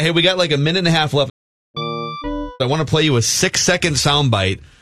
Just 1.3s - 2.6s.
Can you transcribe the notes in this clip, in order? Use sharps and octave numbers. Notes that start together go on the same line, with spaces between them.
A#2 D#3 D6
D#1 D4 B4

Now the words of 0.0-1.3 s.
Hey, we got like a minute and a half left.